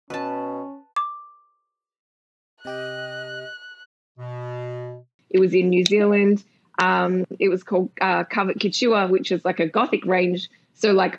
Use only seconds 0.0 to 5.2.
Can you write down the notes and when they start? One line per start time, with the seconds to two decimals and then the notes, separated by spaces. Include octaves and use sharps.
0.10 B2 C#4 B4 A5
0.96 D6
2.65 C3 G4 D#5 G5 F#6
4.19 B2